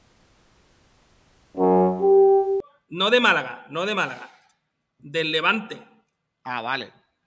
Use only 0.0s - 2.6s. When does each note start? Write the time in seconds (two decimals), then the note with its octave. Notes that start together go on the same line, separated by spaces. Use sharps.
1.57 F#2
2.01 G4